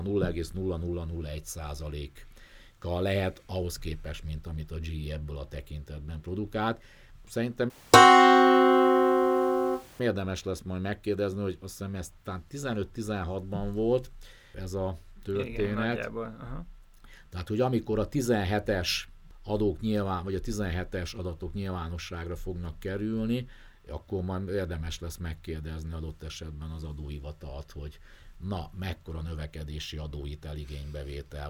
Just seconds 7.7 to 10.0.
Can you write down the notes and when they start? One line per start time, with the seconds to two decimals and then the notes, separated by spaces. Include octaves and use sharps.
7.94 C4 F#4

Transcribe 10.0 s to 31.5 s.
érdemes lesz majd megkérdezni, hogy azt hiszem ez 15-16-ban volt ez a történet. Igen, Aha. Tehát, hogy amikor a 17-es adók nyilván, vagy a 17-es adatok nyilvánosságra fognak kerülni, akkor majd érdemes lesz megkérdezni adott esetben az adóhivatalt, hogy na, mekkora növekedési adóit eligénybevétel